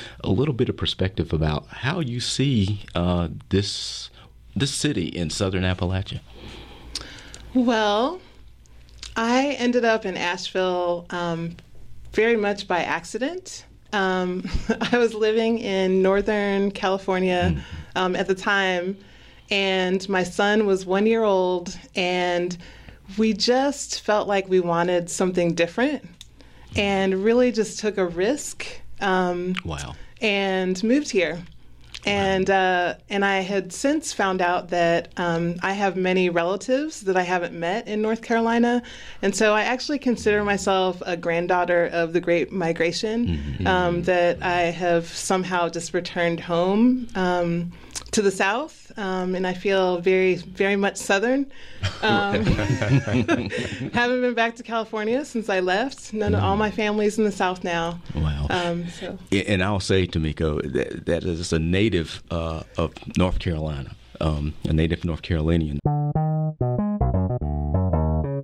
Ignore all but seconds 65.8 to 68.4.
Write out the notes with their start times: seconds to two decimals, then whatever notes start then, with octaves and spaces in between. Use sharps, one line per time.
65.85 D3
66.15 D#3
66.61 B2
66.78 G#3
67.00 B1
67.13 F#2
67.29 B2
67.41 D2
67.74 F#2
67.93 D#2
68.24 C#3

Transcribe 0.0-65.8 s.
a little bit of perspective about how you see uh, this this city in Southern Appalachia. Well, I ended up in Asheville um, very much by accident. Um, I was living in Northern California mm. um, at the time, and my son was one year old, and we just felt like we wanted something different and really just took a risk. Um, wow. And moved here. And uh, and I had since found out that um, I have many relatives that I haven't met in North Carolina, and so I actually consider myself a granddaughter of the Great Migration. Mm-hmm. Um, that I have somehow just returned home um, to the south, um, and I feel very, very much southern. Um, haven't been back to California since I left. None of all my family's in the south now. Wow. Um, so. And I'll say, Tamika, that, that is a native uh, of North Carolina um, a native North Carolinian.